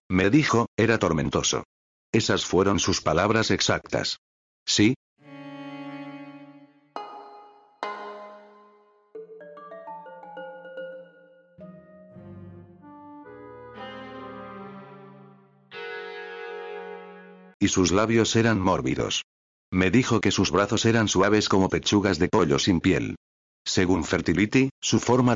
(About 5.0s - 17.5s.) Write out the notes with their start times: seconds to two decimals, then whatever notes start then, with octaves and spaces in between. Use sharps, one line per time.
5.22 D3 C#4
6.96 G#4
7.83 G#3
9.15 A4
9.41 D5
9.57 D6
9.71 E5
9.87 A5
10.06 C5
10.23 G#5
10.37 C5
10.65 C5
10.77 C5
10.92 C5
11.58 E3 F#3 D#5
12.10 G1 E2 F3
12.82 D4
13.25 D#2 A#2 G#4 B4
13.73 G#3 C4
14.16 G3 C5
14.59 C#3
15.73 F#3 G#4 A#4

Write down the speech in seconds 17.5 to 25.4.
y sus labios eran mórbidos. Me dijo que sus brazos eran suaves como pechugas de pollo sin piel. Según Fertility, su forma